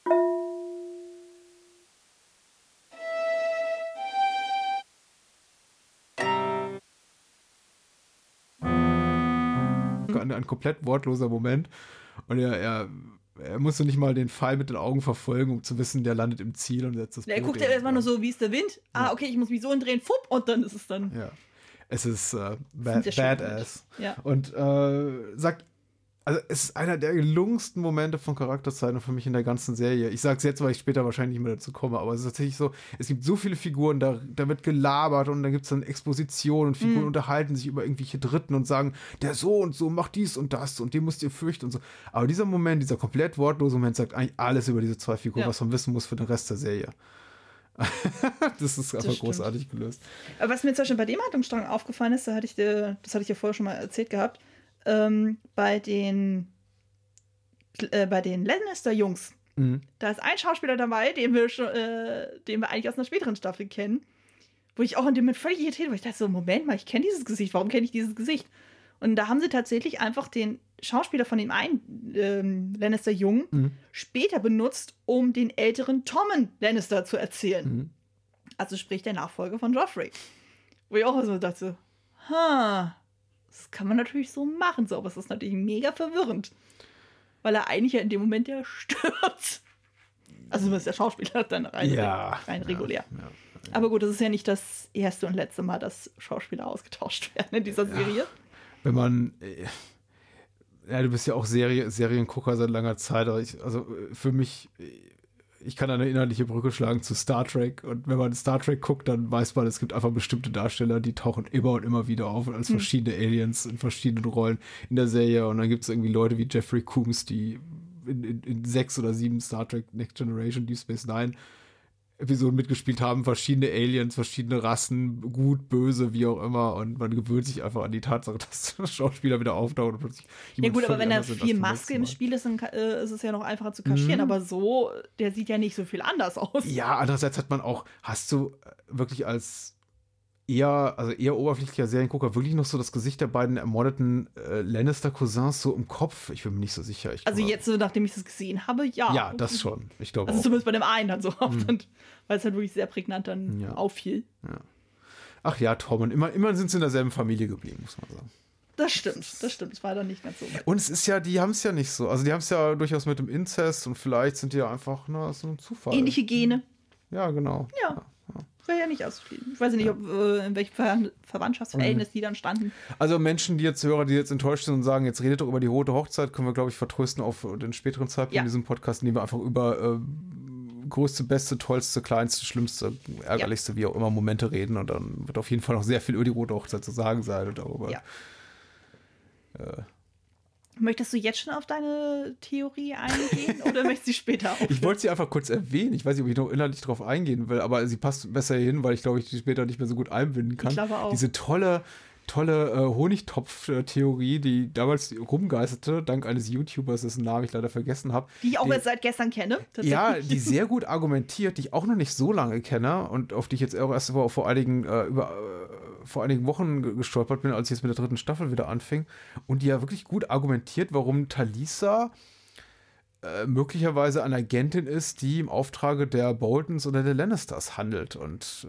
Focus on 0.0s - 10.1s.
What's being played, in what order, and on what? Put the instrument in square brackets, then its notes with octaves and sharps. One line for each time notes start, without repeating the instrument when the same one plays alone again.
[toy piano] F4 E5
[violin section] E5
G5
[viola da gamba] G#2 C3 G3 [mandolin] E5 A#5
[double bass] E2 F3 [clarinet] B3
[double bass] C3 G3